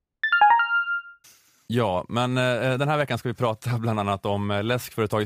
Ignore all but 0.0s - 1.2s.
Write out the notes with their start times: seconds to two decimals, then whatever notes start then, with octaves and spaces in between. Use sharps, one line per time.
0.23 A6
0.32 F6
0.41 G#5
0.50 A#5
0.59 F6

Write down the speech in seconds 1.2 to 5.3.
Ja, men eh, den här veckan ska vi prata bland annat om eh, läskföretag i